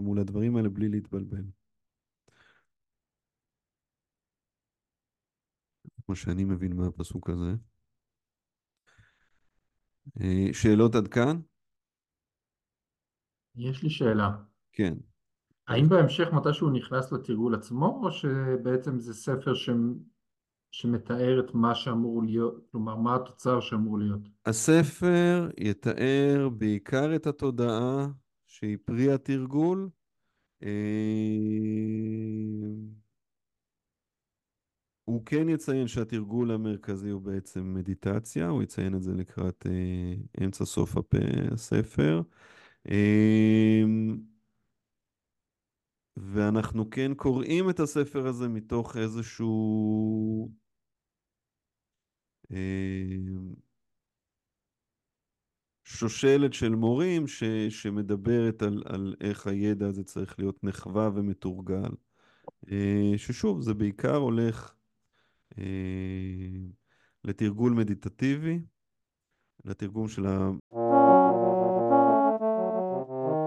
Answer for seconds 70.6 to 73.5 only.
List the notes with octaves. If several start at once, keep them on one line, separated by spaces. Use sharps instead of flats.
A#2
C#4
F#3
A#2
F#3
A#2
A#2
C#4
A3
A3
A3
F#3
F#3
C3
C3
D#3